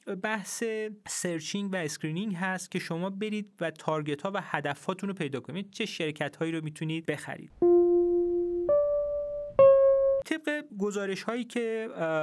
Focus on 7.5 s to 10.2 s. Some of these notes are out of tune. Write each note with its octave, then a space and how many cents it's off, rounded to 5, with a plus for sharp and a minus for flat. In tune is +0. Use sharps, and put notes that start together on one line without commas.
F4 +0
D5 -15
C#5 -35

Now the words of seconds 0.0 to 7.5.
بحث searching و screening هست که شما برید و target ها و هدف رو پیدا کنید. چه شرکت هایی رو می‌تونید بخرید.